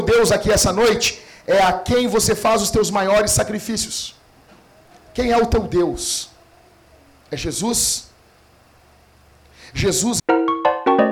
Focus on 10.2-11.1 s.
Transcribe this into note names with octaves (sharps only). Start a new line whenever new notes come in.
E4 A#4 C5 F#5 A#5 F6
C#6
C5 D5 F#5 A5 C6
C#4 F#4 A#4 G5 A5 C#6
A3 C5 D5 D#5